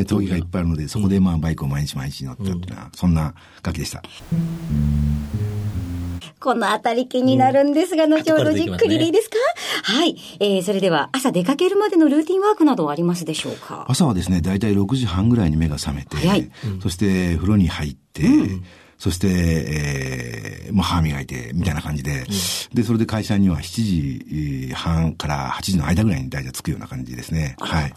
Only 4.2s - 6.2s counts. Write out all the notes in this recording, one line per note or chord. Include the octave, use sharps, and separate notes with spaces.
E3
D2
G#2
F2